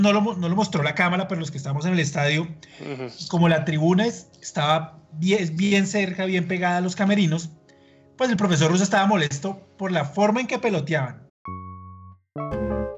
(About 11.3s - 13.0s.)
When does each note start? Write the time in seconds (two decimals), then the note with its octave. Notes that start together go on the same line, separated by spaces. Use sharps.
11.45 F#2 C#6
12.36 D3 E5 C#6
12.51 C#2 A2 G#4 C5
12.70 G#4 D5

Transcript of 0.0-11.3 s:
no lo, no lo mostró la cámara, pero los que estamos en el estadio, como la tribuna es- estaba bien, bien cerca, bien pegada a los camerinos, pues el profesor Russo estaba molesto por la forma en que peloteaban.